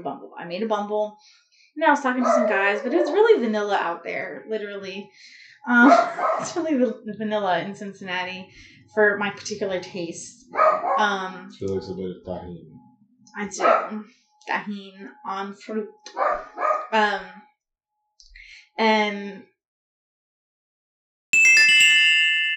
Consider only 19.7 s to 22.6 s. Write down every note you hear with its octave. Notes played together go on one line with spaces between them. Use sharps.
E7
C7
A6
F#7
F7